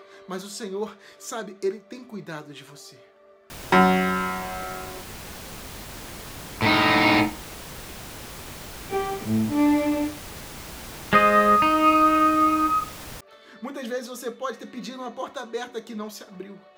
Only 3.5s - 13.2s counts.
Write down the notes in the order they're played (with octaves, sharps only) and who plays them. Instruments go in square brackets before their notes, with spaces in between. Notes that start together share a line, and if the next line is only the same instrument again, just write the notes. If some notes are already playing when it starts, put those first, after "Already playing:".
[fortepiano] F#2
[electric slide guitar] A2 D#4
[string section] G4
A2
D4
[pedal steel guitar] G#3 C5 D#5 [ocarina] D#6
[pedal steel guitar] D#4